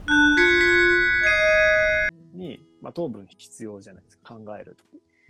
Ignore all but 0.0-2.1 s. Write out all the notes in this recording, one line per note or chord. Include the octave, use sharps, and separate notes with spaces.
D4 F#6 G6
F4 G#6 B6 C#7
B6
D#5 G#6 C7 D#7